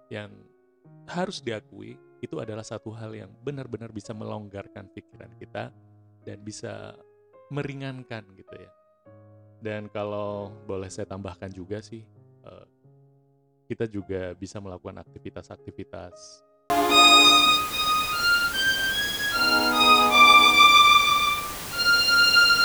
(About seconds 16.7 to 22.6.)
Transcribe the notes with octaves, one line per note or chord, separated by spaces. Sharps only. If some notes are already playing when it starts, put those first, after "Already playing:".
Already playing: D4 F4 G#4
D#6
D#6
F6
G6
G#6
B3 D#4 G#4 F6
D#6
D6
F6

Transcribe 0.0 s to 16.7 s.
yang harus diakui itu adalah satu hal yang benar-benar bisa melonggarkan pikiran kita dan bisa meringankan gitu ya. Dan kalau boleh saya tambahkan juga sih, eh, kita juga bisa melakukan aktivitas-aktivitas